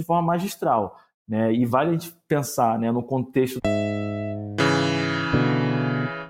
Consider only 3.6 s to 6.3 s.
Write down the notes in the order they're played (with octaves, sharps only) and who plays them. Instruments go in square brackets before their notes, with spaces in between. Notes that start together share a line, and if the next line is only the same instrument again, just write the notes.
[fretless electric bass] G#2 [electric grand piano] E5
[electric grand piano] C#3 E3
[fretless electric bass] B2 D3